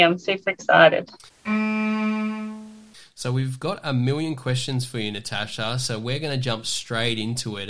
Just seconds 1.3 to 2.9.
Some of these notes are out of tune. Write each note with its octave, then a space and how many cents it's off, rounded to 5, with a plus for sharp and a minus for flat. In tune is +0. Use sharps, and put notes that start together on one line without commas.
A3 -35